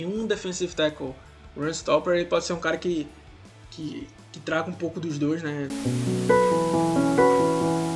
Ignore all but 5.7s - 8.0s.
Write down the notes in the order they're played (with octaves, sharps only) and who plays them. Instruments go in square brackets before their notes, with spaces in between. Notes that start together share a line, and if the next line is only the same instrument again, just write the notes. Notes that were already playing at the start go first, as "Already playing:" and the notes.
Already playing: [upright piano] A3 C#4
B2
F#3
[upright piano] A4 [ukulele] B4
[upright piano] E3
E3
C#4
[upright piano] F#4 [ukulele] B4
[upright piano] E3
E3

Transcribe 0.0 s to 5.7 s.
um defensive tackle run stopper, ele pode ser um cara que, que, que traga um pouco dos dois, né?